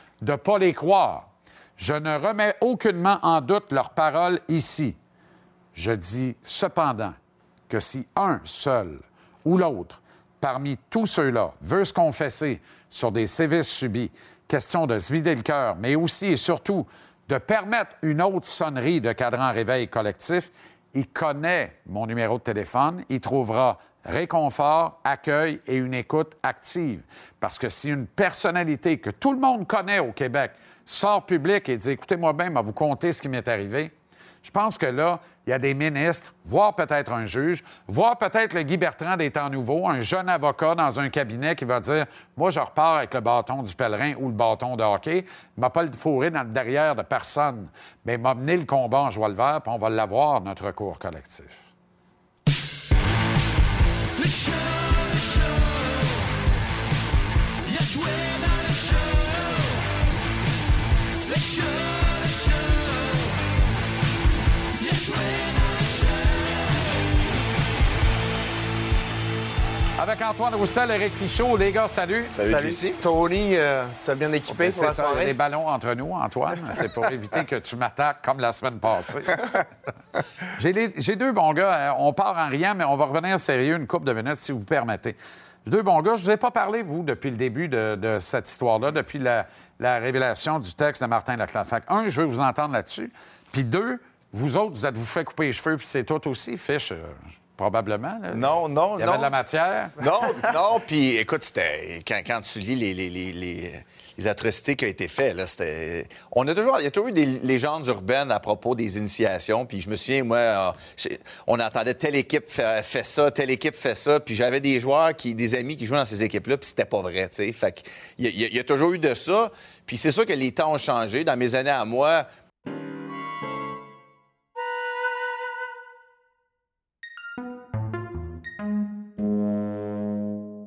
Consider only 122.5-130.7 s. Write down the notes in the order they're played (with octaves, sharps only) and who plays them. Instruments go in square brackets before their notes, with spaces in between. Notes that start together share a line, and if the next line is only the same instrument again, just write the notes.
[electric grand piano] D#3 F4 [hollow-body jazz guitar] G3 C#4 D4 [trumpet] B4
[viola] F5 B5 [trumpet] C#6
[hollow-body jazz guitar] C#2 A4 [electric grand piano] C#4 E4 C5
[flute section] B4 A#5 F#6
[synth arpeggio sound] A#6
F6
B3
A2
F4
E2
A#6
G#3
[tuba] G#2 [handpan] G#3